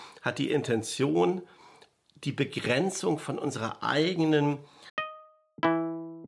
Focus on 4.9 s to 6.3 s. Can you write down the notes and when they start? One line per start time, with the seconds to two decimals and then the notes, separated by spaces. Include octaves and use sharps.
4.98 D#5
5.63 E3 E4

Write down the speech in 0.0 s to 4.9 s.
hat die Intention, die Begrenzung von unserer eigenen